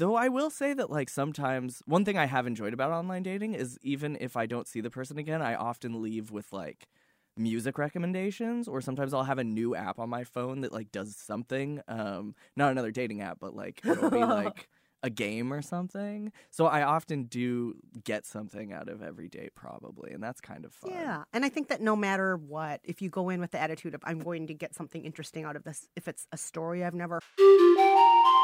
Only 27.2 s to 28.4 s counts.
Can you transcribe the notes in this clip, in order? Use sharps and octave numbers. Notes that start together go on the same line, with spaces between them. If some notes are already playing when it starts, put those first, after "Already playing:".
G4
F4
G5
A#5
C6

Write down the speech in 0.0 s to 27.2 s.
Though I will say that like sometimes one thing I have enjoyed about online dating is even if I don't see the person again, I often leave with like music recommendations or sometimes I'll have a new app on my phone that like does something um not another dating app but like it'll be like a game or something. So I often do get something out of every date probably and that's kind of fun. Yeah. And I think that no matter what, if you go in with the attitude of, I'm going to get something interesting out of this, if it's a story I've never